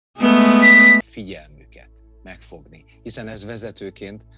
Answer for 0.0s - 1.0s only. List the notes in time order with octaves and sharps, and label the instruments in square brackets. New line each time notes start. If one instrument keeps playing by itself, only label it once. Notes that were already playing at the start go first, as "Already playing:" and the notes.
[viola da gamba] G#3 A3 B3
[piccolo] B6